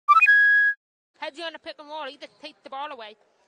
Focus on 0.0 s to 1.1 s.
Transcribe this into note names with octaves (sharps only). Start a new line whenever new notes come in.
D6
E6
D#7
G#6